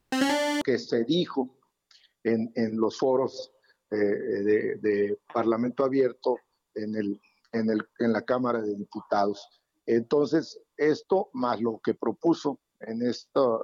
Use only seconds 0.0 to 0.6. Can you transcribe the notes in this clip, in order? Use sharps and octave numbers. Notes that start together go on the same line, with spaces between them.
C4
C#4
D4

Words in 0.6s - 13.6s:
que se dijo en, en los foros eh, de, Parlamento abierto en, el, en, el, en la Cámara de Diputados. Entonces, esto más lo que propuso en este